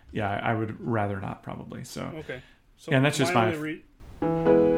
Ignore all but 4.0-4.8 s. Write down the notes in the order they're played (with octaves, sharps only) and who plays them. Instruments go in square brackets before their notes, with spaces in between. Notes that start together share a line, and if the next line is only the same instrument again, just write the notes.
[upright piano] E3
G#3 B3 E4 B4